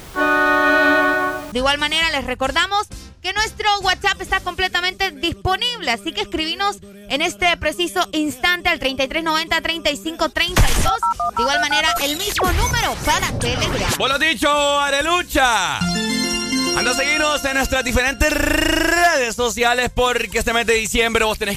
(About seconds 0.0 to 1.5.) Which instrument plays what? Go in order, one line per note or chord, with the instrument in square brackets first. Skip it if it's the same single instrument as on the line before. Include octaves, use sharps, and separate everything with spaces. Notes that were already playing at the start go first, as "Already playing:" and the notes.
[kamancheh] D4 D#5 [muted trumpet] F#4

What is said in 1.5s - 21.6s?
De igual manera, les recordamos que nuestro WhatsApp está completamente disponible, así que escribinos en este preciso instante al 3390-3532. De igual manera, el mismo número para Telegram. Bueno dicho, Arelucha. Anda a seguirnos en nuestras diferentes redes sociales porque este mes de diciembre vos tenés